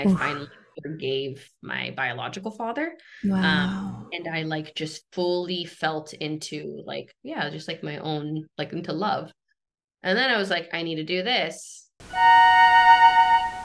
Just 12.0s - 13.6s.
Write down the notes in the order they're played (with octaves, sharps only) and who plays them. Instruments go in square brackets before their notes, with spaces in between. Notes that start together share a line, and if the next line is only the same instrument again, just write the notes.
[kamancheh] F#5 A#5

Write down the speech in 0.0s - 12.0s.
I Oof. finally forgave my biological father. Um, wow. Um, and I like just fully felt into like, yeah, just like my own, like into love. And then I was like, I need to do this.